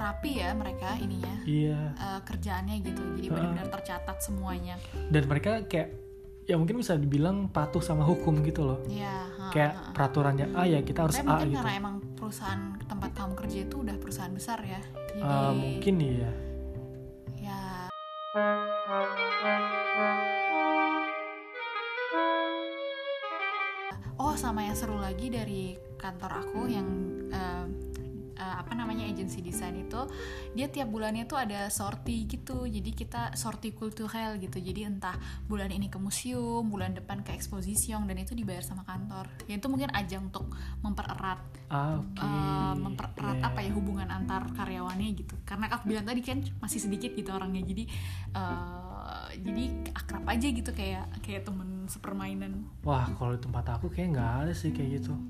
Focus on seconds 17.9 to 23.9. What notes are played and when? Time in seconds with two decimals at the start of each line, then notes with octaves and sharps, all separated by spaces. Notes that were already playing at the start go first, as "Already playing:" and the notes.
Already playing: D#5
18.35 G#3
18.88 G3 C#5
18.99 C#5
19.02 B4
19.16 A#4
19.30 G#4
19.43 G#3 G4
19.56 G#4
19.70 G4
19.83 G4
19.97 G#3
20.51 D#4
21.00 G4
21.04 G#4
21.52 B4
21.58 A#4
21.73 G#4
21.78 A#4
21.95 B4
22.08 B4
22.13 E4 C#5
23.22 G#4
23.31 E4
23.39 G4
23.51 G#4
23.58 G4
23.75 G4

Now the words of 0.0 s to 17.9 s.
Rapi ya mereka ininya. Iya. Eh, kerjaannya gitu. Jadi benar-benar tercatat semuanya. Dan mereka kayak ya mungkin bisa dibilang patuh sama hukum gitu loh. Ya ha, kayak ha, ha. peraturannya A ya kita harus Tapi A mungkin gitu. karena emang perusahaan tempat kamu kerja itu udah perusahaan besar ya. Jadi Ah, mungkin iya. Ya